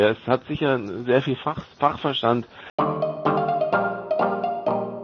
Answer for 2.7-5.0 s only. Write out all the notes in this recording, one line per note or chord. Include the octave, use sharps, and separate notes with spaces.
D#2 D3 G3 D5
D#5
D#2 D3 G3 G5
F5
F5
D#5
A#1 A#2 G3 F5
D#5
A#1 A#2 G3 F5
F5
A#1 A#2 G3 D#5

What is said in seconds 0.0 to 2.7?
Es hat sicher sehr viel Fach, Fachverstand,